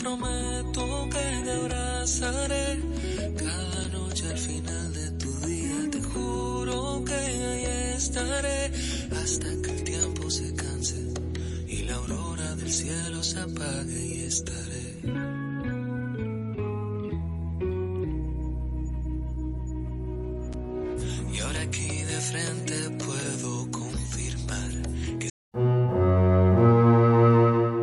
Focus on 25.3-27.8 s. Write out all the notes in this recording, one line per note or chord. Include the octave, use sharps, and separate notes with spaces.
B2
F#2
A#2